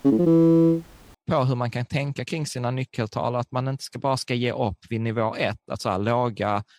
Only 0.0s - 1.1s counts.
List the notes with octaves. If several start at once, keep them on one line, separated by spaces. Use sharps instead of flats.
C#3
A2
F3
E3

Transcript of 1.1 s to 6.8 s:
på hur man kan tänka kring sina nyckeltal, att man inte ska bara ska ge upp vid nivå ett, att så här, låga